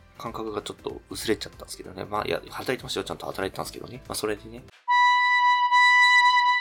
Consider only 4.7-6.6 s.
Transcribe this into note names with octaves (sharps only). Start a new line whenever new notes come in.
B5
B5